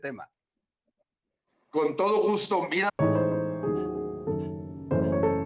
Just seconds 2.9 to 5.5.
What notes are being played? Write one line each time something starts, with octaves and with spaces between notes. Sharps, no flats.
A2 E3 G#3 D#4 C#5
C5
C5
D#2 D#3 F#3 G#4
F#4
F#4
G#4
F#1 F#2 D#3 A4
F#1 F#2 E3 A3 C#4 C5
C5
C#5
A4